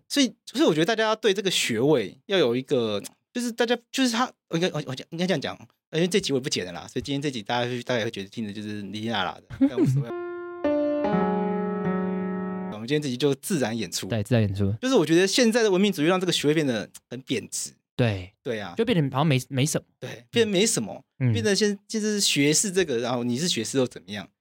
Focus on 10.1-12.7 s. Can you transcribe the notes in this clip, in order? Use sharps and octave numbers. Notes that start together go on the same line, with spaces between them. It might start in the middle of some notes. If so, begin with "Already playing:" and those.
Already playing: F4
D4
G#3
F#3
G#3
F#3